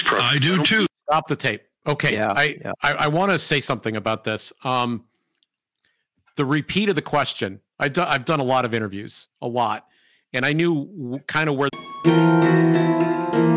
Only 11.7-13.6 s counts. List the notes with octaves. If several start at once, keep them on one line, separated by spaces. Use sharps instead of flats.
C#6
E3 F3 A#4 G5
E3 B3 F#4
F3 E4
F3
E3 A#3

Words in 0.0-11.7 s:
programs. I do too. Stop the tape. Okay. Yeah, I, yeah. I, I want to say something about this. Um, the repeat of the question. I do, I've done a lot of interviews, a lot, and I knew w- kind of where